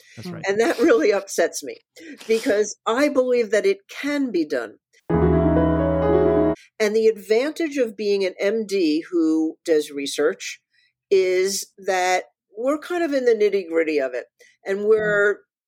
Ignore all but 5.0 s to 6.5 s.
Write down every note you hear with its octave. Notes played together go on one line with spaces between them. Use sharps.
D#2 C#3 E3 G#4
F#4
E4
D#4
B4
C#5
G#4
E4
F#4
E4
D#4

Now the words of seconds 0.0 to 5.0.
Right. And that really upsets me because I believe that it can be done.